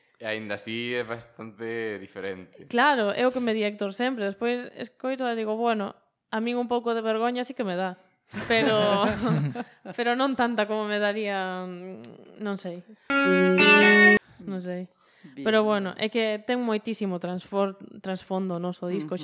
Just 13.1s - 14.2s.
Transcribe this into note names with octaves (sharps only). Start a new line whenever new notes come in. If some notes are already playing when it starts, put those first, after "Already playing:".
Already playing: C#4
F#3
G#3 D4
F#4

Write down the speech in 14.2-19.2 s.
non sei. Bien. Pero bueno, é que ten moitísimo transfondo o noso disco, uh -huh.